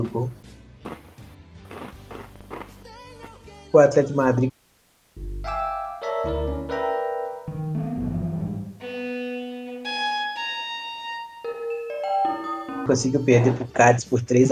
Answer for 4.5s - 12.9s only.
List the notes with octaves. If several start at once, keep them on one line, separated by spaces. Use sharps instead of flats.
G1
E5 F5 G5 G#5 D6 E6
A#4 C#5 D5 E5 A5 A#5
D2 E4 A#4 D5
C#4
A#4 B4 D5 E5 G5 A#5
D#3
A3 B3
G1 F#2 B2 E3
F#2 E3 F3
G#2 G3
B3
G#5
A#5
A#4
E7
D5
G5
E4
D#6
C#4